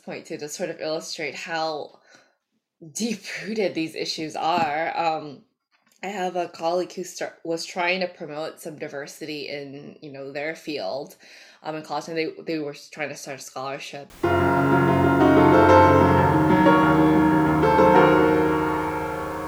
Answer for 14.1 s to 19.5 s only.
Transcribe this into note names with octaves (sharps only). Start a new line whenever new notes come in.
F#1 F4
F#2
C#3
F#3 F4
F#1 F4
F#2 F4
C#3 D#4 F#4
F#3 F4 A4
F#1 A4 C5
F#2 A4 C5
C#3
F#3
D#2
D#3
F#3
D#2 A#4 C#5
D#2
D#3
F#3
D#2
D#2
D#3 A4 C5
F#3 A4 C5
D#2 F#4 A#4